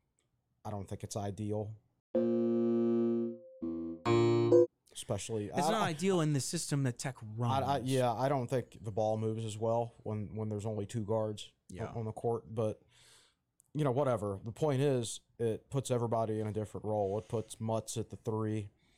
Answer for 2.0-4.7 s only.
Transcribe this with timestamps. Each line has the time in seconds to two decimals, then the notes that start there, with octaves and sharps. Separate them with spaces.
2.15 A#2 C5
3.61 E2
4.06 A#2 D3
4.51 F4 B4 C5